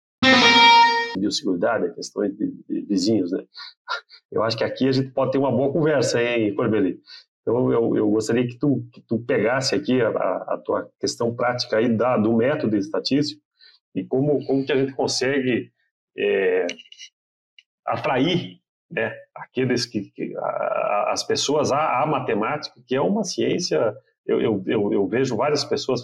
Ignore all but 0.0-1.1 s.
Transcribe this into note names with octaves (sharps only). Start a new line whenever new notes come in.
C4
B3
A#4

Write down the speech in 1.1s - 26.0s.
biosseguridade, a questões de, de vizinhos, né? Eu acho que aqui a gente pode ter uma boa conversa, hein, Corbeli? Então, eu, eu gostaria que tu, que tu pegasse aqui a, a, tua questão prática aí da, do método estatístico e como, como que a gente consegue é, atrair né, aqueles que, que a, as pessoas à, à, matemática, que é uma ciência. Eu, eu, eu, eu vejo várias pessoas